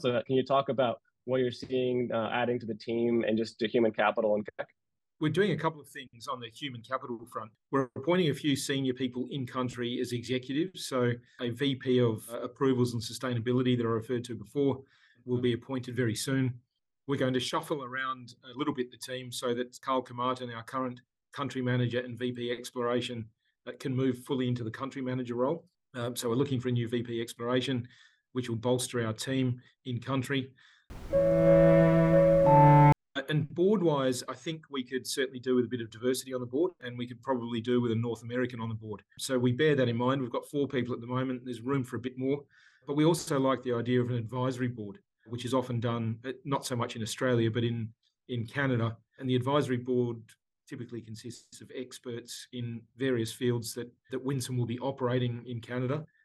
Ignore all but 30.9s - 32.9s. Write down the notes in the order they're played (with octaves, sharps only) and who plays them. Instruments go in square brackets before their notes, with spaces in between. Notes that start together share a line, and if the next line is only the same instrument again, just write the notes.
[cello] E3 [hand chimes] C#5
[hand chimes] C#5
C#5
C#5
[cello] D3 [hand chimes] A5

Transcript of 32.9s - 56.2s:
And board wise, I think we could certainly do with a bit of diversity on the board, and we could probably do with a North American on the board. So we bear that in mind. We've got four people at the moment. There's room for a bit more, but we also like the idea of an advisory board, which is often done uh, not so much in Australia, but in in Canada. And the advisory board typically consists of experts in various fields that that Winsome will be operating in Canada